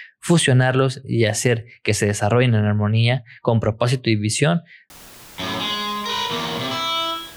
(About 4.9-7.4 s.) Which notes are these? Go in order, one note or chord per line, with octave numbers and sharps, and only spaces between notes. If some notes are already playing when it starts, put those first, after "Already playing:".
F#2 A2
G#3
A#4 B4
E2 A#3
C3
E4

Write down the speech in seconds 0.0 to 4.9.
fusionarlos y hacer que se desarrollen en armonía, con propósito y visión,